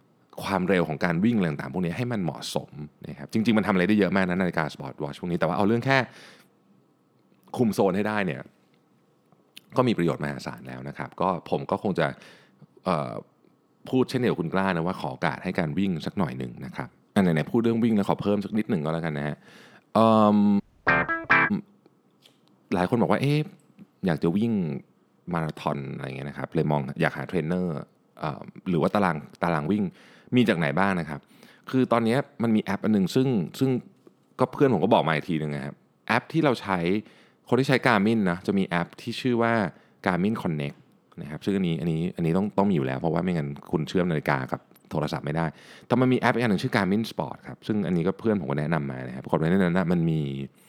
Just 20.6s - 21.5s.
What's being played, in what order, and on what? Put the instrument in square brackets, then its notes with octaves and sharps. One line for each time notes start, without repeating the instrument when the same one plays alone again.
[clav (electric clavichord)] D2 C3 F3 C4
E4
C3 E3 A3 C4 E4